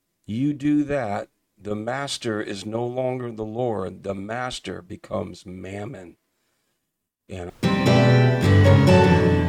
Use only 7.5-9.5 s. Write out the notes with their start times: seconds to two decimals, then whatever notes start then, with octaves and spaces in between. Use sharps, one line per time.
7.63 C3 D#3 G3 C4
7.86 B2 G#3 B3 G4 D5 E5
8.41 D2 G2 D3 B3
8.64 G#2 C#3 A#4 C#5
8.86 F#2 F#4 A4 D5 A5
9.04 F2 B2 D3 E3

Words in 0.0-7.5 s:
you do that, the master is no longer the Lord. The master becomes mammon. And